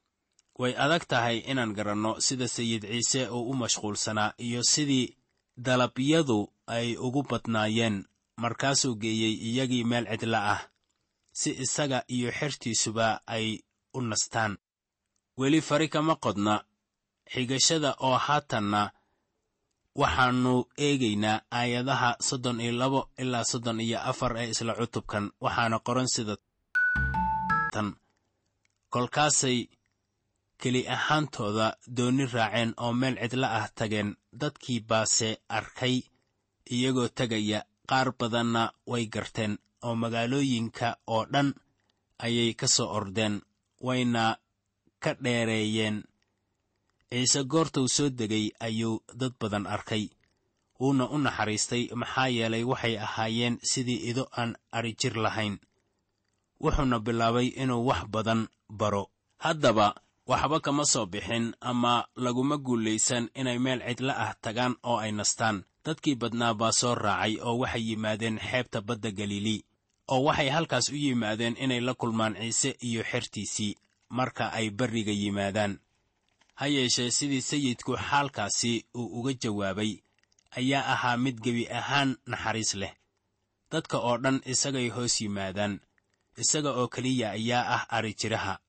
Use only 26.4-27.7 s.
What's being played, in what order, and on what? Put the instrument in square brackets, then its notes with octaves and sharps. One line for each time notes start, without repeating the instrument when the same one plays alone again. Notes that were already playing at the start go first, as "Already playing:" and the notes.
[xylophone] F#6
[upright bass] C2
[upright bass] F#3 [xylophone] A5
[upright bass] D#3 [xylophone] E6 G#6